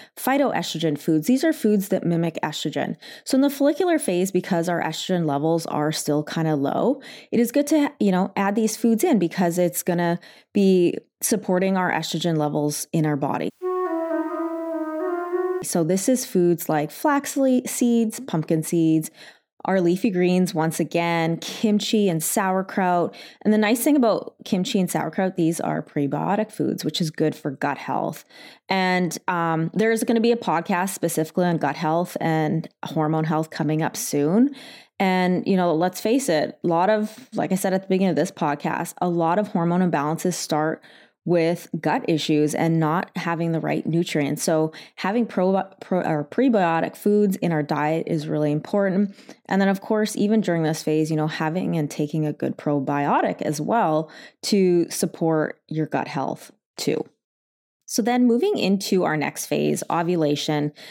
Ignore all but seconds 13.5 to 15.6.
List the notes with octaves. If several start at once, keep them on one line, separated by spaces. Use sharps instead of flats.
F#4
E4
D#4
F4
E4
D#4
F#4
F4
F#4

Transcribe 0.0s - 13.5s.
phytoestrogen foods. These are foods that mimic estrogen. So in the follicular phase, because our estrogen levels are still kind of low, it is good to you know add these foods in because it's gonna be supporting our estrogen levels in our body.